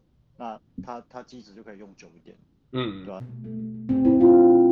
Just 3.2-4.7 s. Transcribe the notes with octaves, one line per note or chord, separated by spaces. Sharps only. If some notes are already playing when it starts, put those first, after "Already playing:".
Already playing: B2
A3
A3
A3
A3
B2 C4
B2 C4 E4
B2 D4 F4
B2
B2